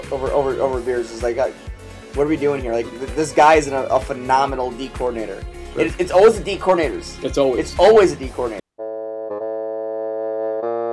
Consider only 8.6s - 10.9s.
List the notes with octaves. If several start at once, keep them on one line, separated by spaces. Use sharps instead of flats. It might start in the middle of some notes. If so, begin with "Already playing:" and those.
A2
G#2
A2
A#2